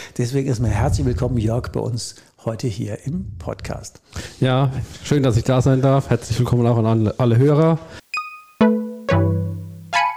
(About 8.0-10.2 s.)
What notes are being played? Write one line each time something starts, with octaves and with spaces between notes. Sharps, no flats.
D#6 D#7
A3 B4
G2 E3 B4 C#5
F5 G#5 A5 B5 C#7 D#7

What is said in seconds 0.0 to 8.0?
deswegen erstmal herzlich willkommen, Jörg, bei uns heute hier im Podcast. Ja, schön, dass ich da sein darf. Herzlich willkommen auch an alle, Hörer.